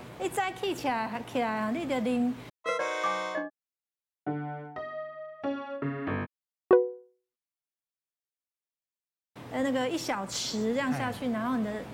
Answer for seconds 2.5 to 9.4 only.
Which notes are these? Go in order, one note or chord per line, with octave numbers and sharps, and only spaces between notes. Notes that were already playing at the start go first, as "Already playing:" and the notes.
A#4 B4 E5 C6
D#4 F#4 C5 D5
G#5 D6
D4 D#5
D3
D#5
C#4
C#3
G1
F#4 B4